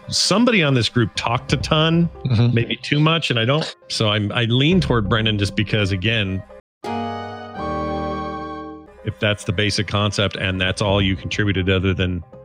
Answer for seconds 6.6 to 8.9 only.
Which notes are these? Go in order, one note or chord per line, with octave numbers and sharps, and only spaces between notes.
G2 A#3 G#4 D#5 F#5
D#2 G3 D#4 A4 G5 C#6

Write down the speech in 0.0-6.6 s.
Somebody on this group talked a ton, mm-hmm. maybe too much, and I don't. So I'm I lean toward Brendan just because, again,